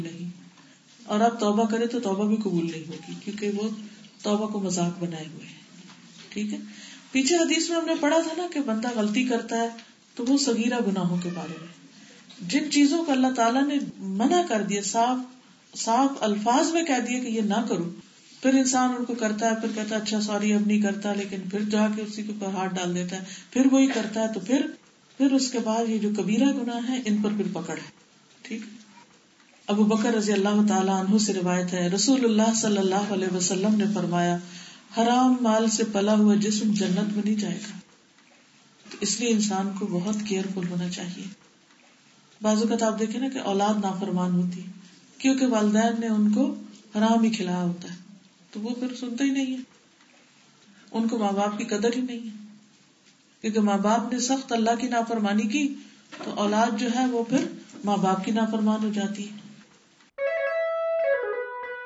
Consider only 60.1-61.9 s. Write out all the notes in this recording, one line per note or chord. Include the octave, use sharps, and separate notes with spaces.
C#5
E5
C#5
E5
E5
C#5
B4
G#4
B4
B4